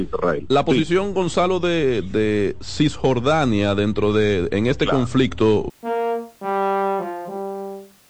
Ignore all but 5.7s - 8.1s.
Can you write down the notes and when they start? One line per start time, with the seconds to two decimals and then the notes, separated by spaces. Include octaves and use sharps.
5.84 A#3
6.41 G3
6.99 F3
7.27 G3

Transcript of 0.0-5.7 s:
Israel. la posición, Gonzalo, de, de Cisjordania dentro de en este conflicto?